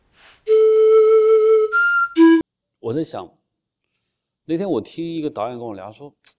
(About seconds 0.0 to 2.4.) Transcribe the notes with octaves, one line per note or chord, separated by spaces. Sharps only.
A4
F6
E4